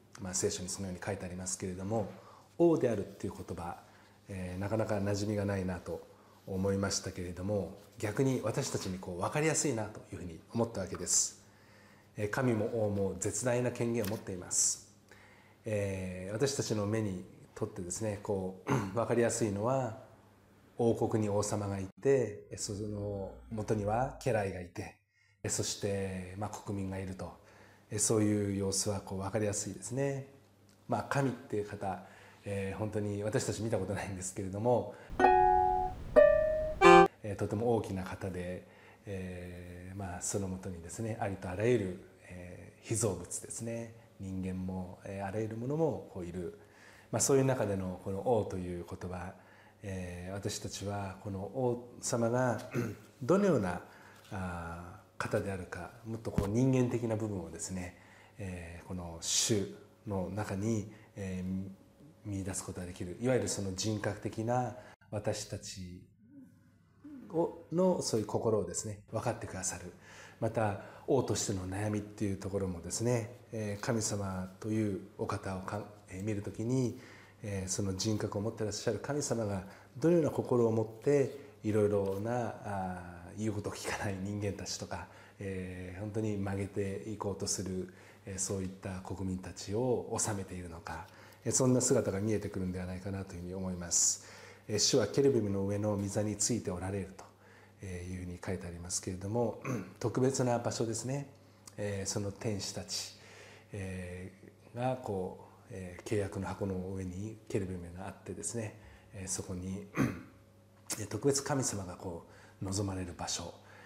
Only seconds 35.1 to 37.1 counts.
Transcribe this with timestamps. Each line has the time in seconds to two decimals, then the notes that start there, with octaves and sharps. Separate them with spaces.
35.20 F#4 G#5
36.16 D5 D#5
36.82 F3 G4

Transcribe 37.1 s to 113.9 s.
えー、とても大きな方で、えーまあ、そのもとにですねありとあらゆる、えー、被造物ですね。人間も、え、あらゆるものもこういる、まあ、そういう中でのこの「王」という言葉、えー、私たちはこの王様がどのようなあ方であるかもっとこう人間的な部分をですね、えー、この「主」の中に、えー、見出すことができる。いわゆるその人格的な私たちをのそういう心をですね分かってくださる。また王としての悩みっていうところもですねえ神様というお方をか見るときにその人格を持ってらっしゃる神様がどのような心を持っていろいろなあ言うことを聞かない人間たちとか、えー、本当に曲げていこうとする、えー、そういった国民たちを治めているのかえそんな姿が見えてくるんではないかなというふうに思います。え主はケルビムの上の御座についておられるというふうに書いてありますけれども特別な場所ですね。えその天使たちえーがこうえ契約の箱の上にケルビムがあってですねえそこに特別神様がこう望まれる場所